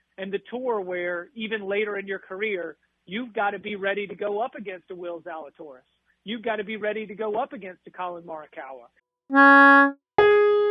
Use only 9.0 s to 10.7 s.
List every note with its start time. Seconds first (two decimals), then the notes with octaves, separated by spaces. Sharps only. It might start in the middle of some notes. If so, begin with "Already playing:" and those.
9.33 C#4
10.18 G#4